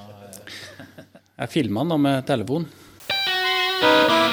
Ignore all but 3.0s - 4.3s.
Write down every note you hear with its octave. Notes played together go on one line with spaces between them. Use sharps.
G5
F#4
C6
C#4 D#4 G4 B4
A#3 B3 E4 D6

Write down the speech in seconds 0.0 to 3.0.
Jeg filma den da med telefon,